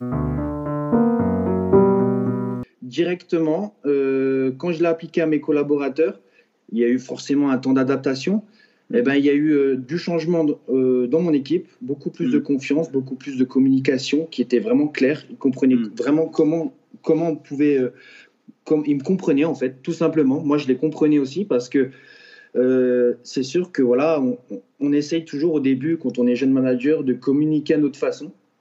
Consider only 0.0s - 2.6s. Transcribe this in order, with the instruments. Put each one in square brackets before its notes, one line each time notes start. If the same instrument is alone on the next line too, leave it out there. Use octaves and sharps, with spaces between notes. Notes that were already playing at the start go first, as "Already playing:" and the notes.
Already playing: [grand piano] B2
D2
D3
D3
[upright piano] A#3 [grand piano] B3
[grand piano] F#2
F#3
[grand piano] B2 [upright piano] G3
[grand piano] B2
B2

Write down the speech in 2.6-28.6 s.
directement, euh, quand je l'ai appliqué à mes collaborateurs, il y a eu forcément un temps d'adaptation. Eh ben, il y a eu euh, du changement euh, dans mon équipe, beaucoup plus de mm. confiance, beaucoup plus de communication qui était vraiment claire. Ils comprenaient mm. vraiment comment, comment on pouvait. Euh, comme, ils me comprenaient en fait, tout simplement. Moi, je les comprenais aussi parce que c'est sûr que voilà, on, on, essaye toujours au début, quand on est jeune manager, de communiquer à notre façon